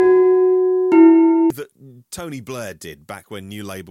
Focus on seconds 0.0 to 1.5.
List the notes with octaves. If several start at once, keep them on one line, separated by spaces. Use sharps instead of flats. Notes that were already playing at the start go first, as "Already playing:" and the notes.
Already playing: F#4
E4